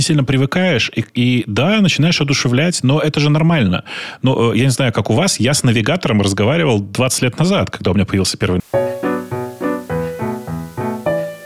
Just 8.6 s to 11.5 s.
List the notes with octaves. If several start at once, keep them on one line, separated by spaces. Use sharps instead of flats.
B2 C#5
F#3 B3 D4
B2
F#3 B3 D4
E2 B4
B2 A3
E2
B2 A3
E3 D5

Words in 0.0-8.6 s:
сильно привыкаешь. И, и да, начинаешь одушевлять, но это же нормально. Но э, я не знаю, как у вас, я с навигатором разговаривал 20 лет назад, когда у меня появился первый